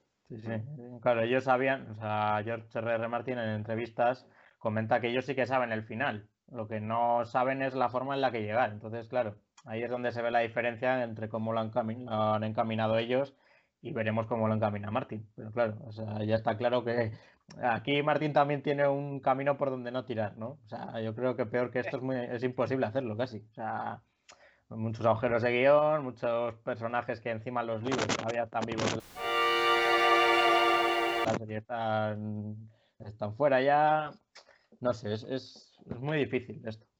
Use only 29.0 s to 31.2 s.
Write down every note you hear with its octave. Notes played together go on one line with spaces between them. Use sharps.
F4 G4 A#4 D5 F5 F#5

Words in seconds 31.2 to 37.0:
la serie están, fuera ya. No sé, es muy difícil esto.